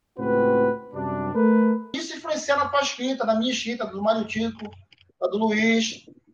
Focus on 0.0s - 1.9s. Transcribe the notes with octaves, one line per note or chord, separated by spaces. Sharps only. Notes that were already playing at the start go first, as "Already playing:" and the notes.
C#2 A2 C4 F#4 B4
F#2 C3 G3 D4
A3 A#4 B4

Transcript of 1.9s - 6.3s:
Isso influencia na tua escrita, na minha escrita, do Mário Tico, do Luiz,